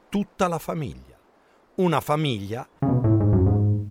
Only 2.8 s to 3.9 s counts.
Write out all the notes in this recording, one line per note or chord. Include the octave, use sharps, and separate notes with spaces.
C#3
B2
A2
G#2
F#2
G#2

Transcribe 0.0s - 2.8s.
tutta la famiglia. Una famiglia